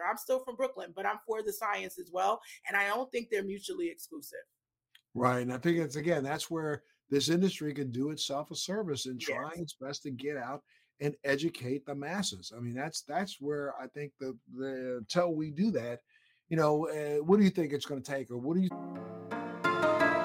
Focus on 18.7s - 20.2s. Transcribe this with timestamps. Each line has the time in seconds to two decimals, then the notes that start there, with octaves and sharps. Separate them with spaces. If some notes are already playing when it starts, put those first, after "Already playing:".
Already playing: F3 G#3 C#4
18.95 A2
19.31 F3 A#3 D4
19.64 A2 F4 F5
19.82 D#4 D#5
19.99 F3 A#3 D4 E4 E5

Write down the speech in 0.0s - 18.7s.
I'm still from Brooklyn, but I'm for the science as well. And I don't think they're mutually exclusive. Right. And I think it's again, that's where this industry can do itself a service in trying yes. its best to get out and educate the masses. I mean, that's that's where I think the the until we do that, you know, uh, what do you think it's going to take, or what do you